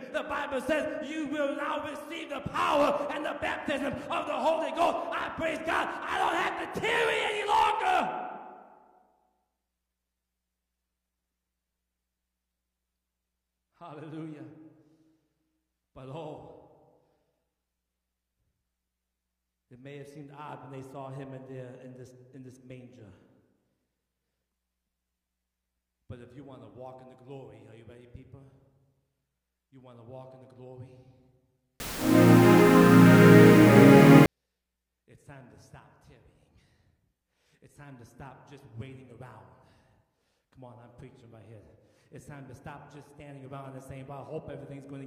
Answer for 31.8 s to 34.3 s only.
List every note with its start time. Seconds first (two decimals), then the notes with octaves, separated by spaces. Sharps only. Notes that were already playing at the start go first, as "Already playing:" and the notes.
31.95 A#2 F3 C4 D#4
32.27 G#3 C4 F4 G#4
32.58 A#2 F3 C4
32.89 D#3 G#3 C4 D#4 A#4
33.21 A#2 G#3 D#4
33.52 C#3 G3 A#3 C#4 G#4
33.83 D#3 G3 C#4 F4 G#4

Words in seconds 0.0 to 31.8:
The Bible says you will now receive the power and the baptism of the Holy Ghost. I praise God. I don't have to tarry any longer. Hallelujah. But oh, it may have seemed odd when they saw him in, there, in, this, in this manger. But if you want to walk in the glory, are you ready, people? You want to walk in the glory?